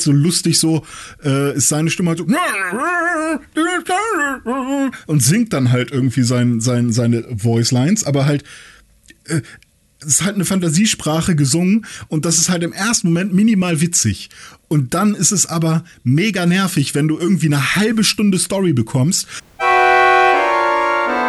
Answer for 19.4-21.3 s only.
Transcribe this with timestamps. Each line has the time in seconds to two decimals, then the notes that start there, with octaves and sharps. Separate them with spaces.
19.60 F#4 B4 E5 G5
20.33 D4 F4 A#4 C#5 F5
21.06 B3 E4 A4 C5